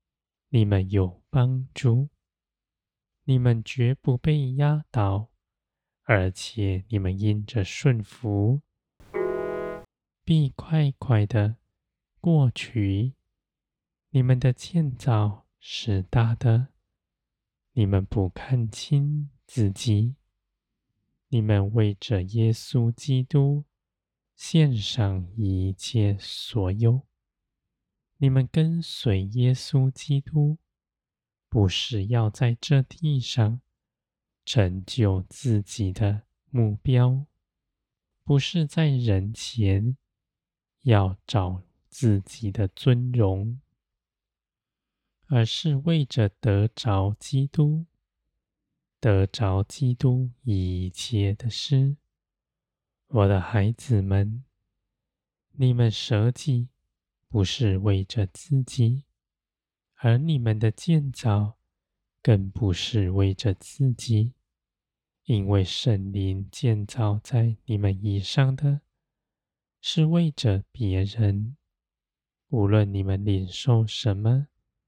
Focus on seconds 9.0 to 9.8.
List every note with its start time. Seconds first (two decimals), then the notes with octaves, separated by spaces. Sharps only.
9.14 E3 G#3 F4 F#4 G#4